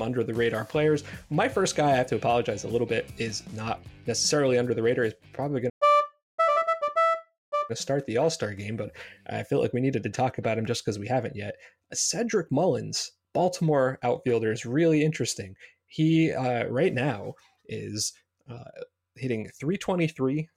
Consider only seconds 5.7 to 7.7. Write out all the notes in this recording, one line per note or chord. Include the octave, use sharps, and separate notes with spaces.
D5
E5
D5
E5
E5
D5
E5
D5